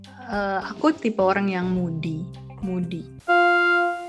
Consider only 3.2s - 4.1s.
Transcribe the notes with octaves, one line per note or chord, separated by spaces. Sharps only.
F4 F5